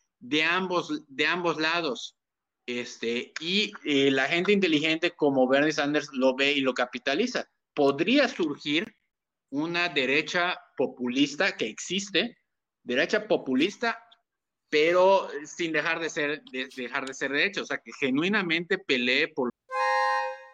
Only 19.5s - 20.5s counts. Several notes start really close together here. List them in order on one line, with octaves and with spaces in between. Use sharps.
C5 G#5 A#5